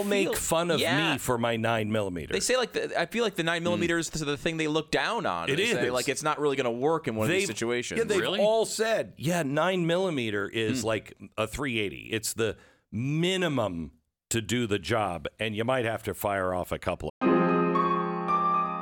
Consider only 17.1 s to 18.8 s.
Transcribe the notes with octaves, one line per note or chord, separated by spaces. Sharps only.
F3 G#3 C4 D#6
D#6
C#6
D6
D#6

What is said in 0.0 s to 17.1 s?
feel- make fun of Yeah. me for my nine millimeter. They say like the, I feel like the nine millimeters is the thing they look down on. It They say, like it's not really going to work in one of these situations. Yeah, they've Really? all said, yeah, nine millimeter is Hmm. like a 380. It's the minimum to do the job, and you might have to fire off a couple